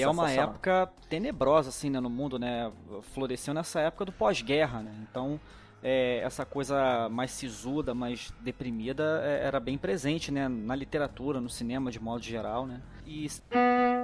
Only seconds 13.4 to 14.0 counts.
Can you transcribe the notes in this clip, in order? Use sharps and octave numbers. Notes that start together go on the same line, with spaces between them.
B3